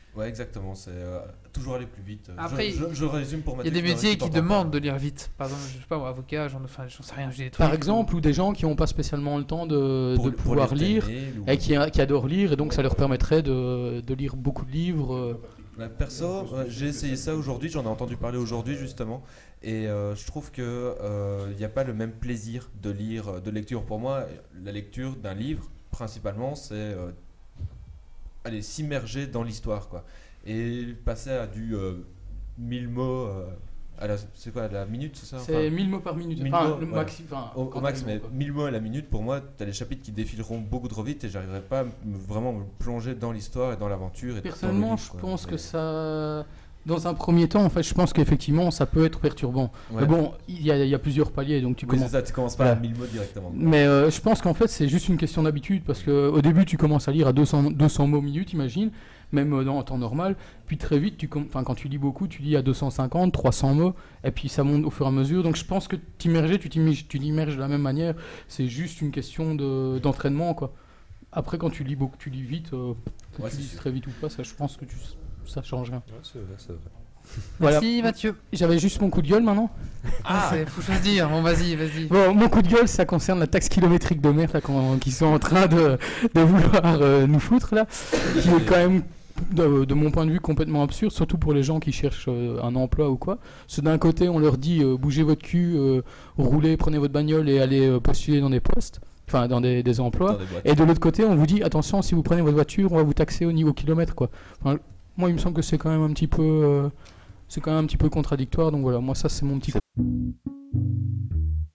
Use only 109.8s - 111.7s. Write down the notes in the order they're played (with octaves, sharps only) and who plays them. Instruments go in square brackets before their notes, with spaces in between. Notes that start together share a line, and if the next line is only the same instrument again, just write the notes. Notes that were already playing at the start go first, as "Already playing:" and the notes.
[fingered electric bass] D#1 A#1 B3 D4
C#4
G2 B2 D4
D1 D#2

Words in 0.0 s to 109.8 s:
Ouais, exactement. C'est euh, toujours aller plus vite. Après, je, je résume pour Il y a des métiers qui demandent de lire vite. Par exemple, je sais pas, moi, avocat, j'en enfin, j'en sais rien, j'ai des trucs. Par exemple, ou des gens qui n'ont pas spécialement le temps de, Pour- de pour pouvoir lire ou- et qui, qui adorent lire, et donc ça leur permettrait de, de lire beaucoup de livres. Euh, Perso, ouais, j'ai essayé ça aujourd'hui, j'en ai entendu parler aujourd'hui justement, et euh, je trouve que euh, il n'y a pas le même plaisir de lire, euh, de lecture. Pour moi, la lecture d'un livre, principalement, c'est euh, aller s'immerger dans l'histoire, quoi. Et passer à du euh, 1000 mots, euh, c'est quoi, à la minute, c'est ça C'est Enfin, 1000 mots par minute. 1000 Enfin, mots, le ouais. maxi- enfin, au, au max, mais quoi. 1000 mots à la minute, pour moi, tu as les chapitres qui défileront beaucoup trop vite et j'arriverai pas à me- vraiment me plonger dans l'histoire et dans l'aventure. dans Personnellement, livre, je pense que ça. Dans un premier temps, en fait, je pense qu'effectivement, ça peut être perturbant. Ouais. Mais bon, il y, a- il y a plusieurs paliers, donc tu Oui, commences. ça, tu commences pas à 1000 mots directement. Mais euh, je pense qu'en fait, c'est juste une question d'habitude parce que au début, tu commences à lire à 200, 200 mots minute, imagine, même euh, dans en temps normal. Puis très vite, tu enfin, quand tu lis beaucoup, tu lis à 250, 300 mots, et puis ça monte au fur et à mesure. Donc je pense que t'immerger, tu t'immerges, de la même manière. C'est juste une question de, d'entraînement, quoi. Après, quand tu lis beaucoup, tu lis vite, euh, Ouais, tu sûr. très vite ou pas, ça, je pense que tu, ça change rien. Ouais, c'est vrai, c'est vrai. Voilà. Merci Mathieu. J'avais juste mon coup de gueule maintenant. Ah, c'est faut choisir. Bon, vas-y, vas-y. Bon, mon coup de gueule, ça concerne la taxe kilométrique de merde qu'ils sont en train de, de vouloir euh, nous foutre là, qui est quand même, de, de mon point de vue, complètement absurde, surtout pour les gens qui cherchent euh, un emploi ou quoi. Parce que d'un côté, on leur dit euh, bougez votre cul, euh, roulez, prenez votre bagnole et allez euh, postuler dans des postes, enfin dans des, des emplois. Dans des boîtes. Et de l'autre côté, on vous dit attention, si vous prenez votre voiture, on va vous taxer au niveau kilomètre quoi. Enfin, moi, il me semble que c'est quand même un petit peu. euh, c'est quand même un petit peu contradictoire, donc voilà, moi ça c'est mon petit coup